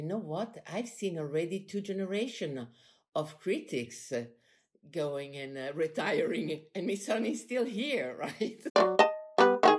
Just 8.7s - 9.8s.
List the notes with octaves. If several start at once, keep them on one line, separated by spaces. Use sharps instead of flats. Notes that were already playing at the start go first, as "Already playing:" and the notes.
F#3 A3 D5
D#5 A5
G3 B3 B4
D#3 F#4 G#4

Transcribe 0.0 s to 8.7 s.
You know what? I've seen already two generation of critics going and uh, retiring and my son is still here right?